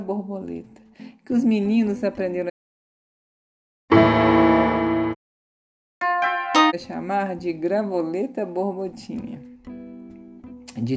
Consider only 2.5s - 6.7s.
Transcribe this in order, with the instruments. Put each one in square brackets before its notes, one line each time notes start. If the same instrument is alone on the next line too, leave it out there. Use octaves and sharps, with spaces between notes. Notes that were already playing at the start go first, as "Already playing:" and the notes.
[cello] D#2 E3 [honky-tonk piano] A2 E4
[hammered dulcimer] F4
F4 E5 G5
[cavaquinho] D#4 D#6